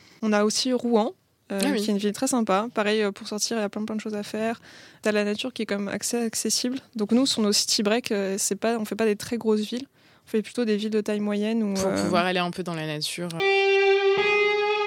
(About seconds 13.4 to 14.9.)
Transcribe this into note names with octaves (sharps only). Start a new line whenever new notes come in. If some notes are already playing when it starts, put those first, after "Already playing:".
Already playing: G4
G#4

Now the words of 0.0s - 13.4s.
On a aussi Rouen. Euh, Ah oui. qui est une ville très sympa. Pareil, euh, pour sortir, il y a plein plein de choses à faire. T'as la nature qui est même assez accessible. Donc nous, sur nos city breaks, euh, c'est pas, on fait pas des très grosses villes. On fait plutôt des villes de taille moyenne. Où, Pour euh, pouvoir aller un peu dans la nature.